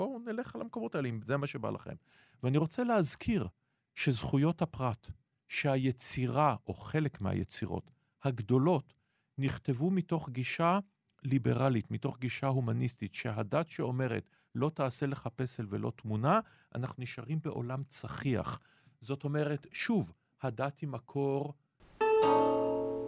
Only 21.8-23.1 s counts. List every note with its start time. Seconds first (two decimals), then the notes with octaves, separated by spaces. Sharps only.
22.01 A4
22.22 A#2 C#4 D#4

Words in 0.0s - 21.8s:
בואו נלך על המקומות האלה, אם זה מה שבא לכם. ואני רוצה להזכיר שזכויות הפרט, שהיצירה, או חלק מהיצירות, הגדולות, נכתבו מתוך גישה ליברלית, מתוך גישה הומניסטית, שהדת שאומרת, לא תעשה לך פסל ולא תמונה, אנחנו נשארים בעולם צחיח. זאת אומרת, שוב, הדת היא מקור